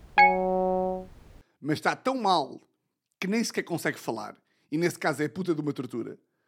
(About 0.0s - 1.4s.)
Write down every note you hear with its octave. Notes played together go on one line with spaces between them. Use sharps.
F#3 G#5 C#7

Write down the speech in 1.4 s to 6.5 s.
mas está tão mal que nem sequer consegue falar. E nesse caso é puta de uma tortura.